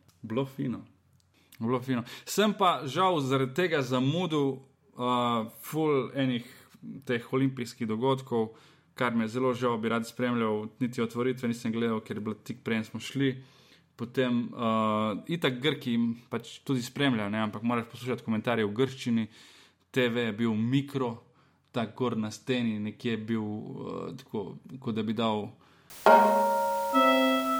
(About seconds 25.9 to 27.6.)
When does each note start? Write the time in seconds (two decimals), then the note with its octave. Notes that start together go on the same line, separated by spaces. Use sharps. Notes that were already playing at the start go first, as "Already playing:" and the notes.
26.06 G#3 A#3 C#5 A#5 F6
26.94 C4 E5